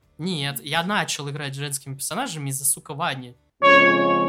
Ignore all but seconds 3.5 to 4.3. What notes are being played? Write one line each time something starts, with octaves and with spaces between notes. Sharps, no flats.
F2 C#3 F3 G#3 C#4 C#5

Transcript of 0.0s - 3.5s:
Нет, я начал играть женскими персонажами из-за, сука, Вани.